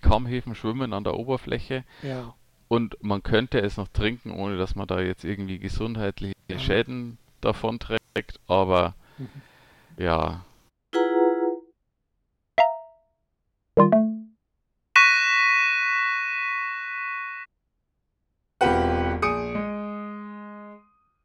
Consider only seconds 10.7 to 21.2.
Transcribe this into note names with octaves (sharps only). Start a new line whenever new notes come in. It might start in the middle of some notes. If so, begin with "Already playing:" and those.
E4 F4 G#4 B4 F#5 A#5
E5 F5 A#5
D#3 G3 F4
A3
C#6 F#6 A#6 B6 D#7 E7
E1 C4 F4 G4 B4 F#5
A#1 G#4 D#6 C#7 D7
G#3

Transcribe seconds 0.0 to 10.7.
Kammhefen schwimmen an der Oberfläche. Ja. Und man könnte es noch trinken, ohne dass man da jetzt irgendwie gesundheitliche Schäden davon trägt. Aber ja,